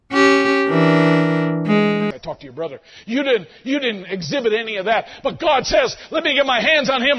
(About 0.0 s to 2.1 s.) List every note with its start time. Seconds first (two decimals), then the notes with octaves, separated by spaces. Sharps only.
0.12 C#4 G4
0.68 E3 D4 A#4
1.67 G#3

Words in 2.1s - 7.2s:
I talked to your brother. You didn't, you didn't exhibit any of that. But God says, let me get my hands on him.